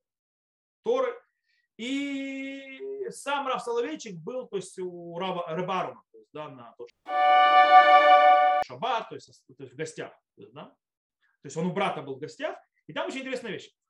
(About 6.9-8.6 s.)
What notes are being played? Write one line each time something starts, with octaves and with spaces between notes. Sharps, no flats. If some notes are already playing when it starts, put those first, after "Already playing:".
D5 F#5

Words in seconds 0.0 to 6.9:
Торы. И сам Рав Соловейчик был то есть, у Раба, Рыбарума, то есть, да, на тот